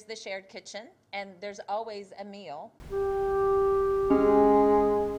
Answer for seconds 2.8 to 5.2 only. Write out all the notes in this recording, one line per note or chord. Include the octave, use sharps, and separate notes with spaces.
G4
G#3 C#4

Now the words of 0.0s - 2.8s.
the shared kitchen, and there's always a meal